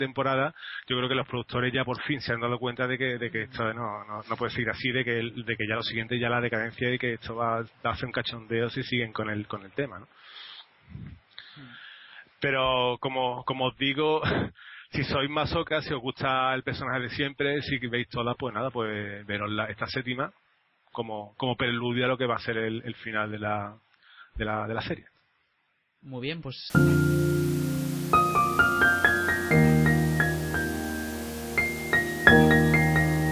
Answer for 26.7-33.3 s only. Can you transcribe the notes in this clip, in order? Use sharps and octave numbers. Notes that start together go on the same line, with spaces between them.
F2 D3 F3 F6
D#6
D6
F6
G6
G#6
A#6
D#2 D#3 C7
A#6
G#6
G6
C7
A#6
D#2 D#3 G#6
A#6
C7
A#6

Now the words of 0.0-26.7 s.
temporada, yo creo que los productores ya por fin se han dado cuenta de que, de que esto no, no, puede seguir así, de que, de que ya lo siguiente ya la decadencia y que esto va a hacer un cachondeo si siguen con el, con el tema, ¿no? Pero como, como os digo, si sois masocas, si os gusta el personaje de siempre, si veis todas, pues nada, pues veros la, esta séptima como, como preludio a lo que va a ser el, el final de la, de la, de la serie. Muy bien, pues